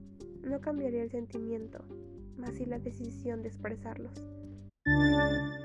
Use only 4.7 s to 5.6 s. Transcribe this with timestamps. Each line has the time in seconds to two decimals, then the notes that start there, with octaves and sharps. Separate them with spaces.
4.85 C#2 D4 A6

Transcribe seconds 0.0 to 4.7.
No cambiaría el sentimiento, más sí la decisión de expresarlos.